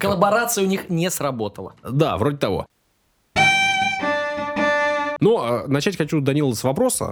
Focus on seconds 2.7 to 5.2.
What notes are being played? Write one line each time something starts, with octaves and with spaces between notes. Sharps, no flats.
G5
D4
D4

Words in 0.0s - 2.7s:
Коллаборация у них не сработала. Да, вроде того.